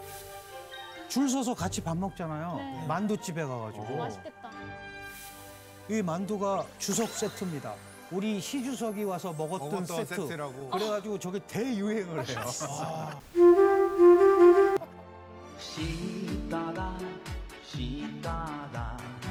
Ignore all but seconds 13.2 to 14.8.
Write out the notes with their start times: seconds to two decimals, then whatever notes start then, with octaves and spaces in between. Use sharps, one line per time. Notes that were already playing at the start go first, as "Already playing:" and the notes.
13.35 F4
13.55 G4
13.98 F4
14.18 G4
14.39 F4
14.54 G4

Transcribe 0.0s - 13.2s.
줄 서서 같이 밥 먹잖아요. 네. 만두집에 가가지고 어, 맛있겠다. 이 만두가 주석 세트입니다. 우리 시주석이 와서 먹었던 먹었던 세트. 세트라고. 그래가지고 저게 대유행을 해요.